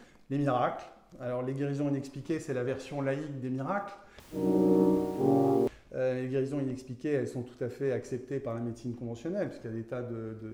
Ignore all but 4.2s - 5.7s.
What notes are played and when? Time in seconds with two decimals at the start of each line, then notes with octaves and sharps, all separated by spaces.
4.33 C2 F#2 F#3 D4 D#4 A#4
5.18 A#2 C#3 G4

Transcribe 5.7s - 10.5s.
Euh, les guérisons inexpliquées, elles sont tout à fait acceptées par la médecine conventionnelle, puisqu'il y a des tas de,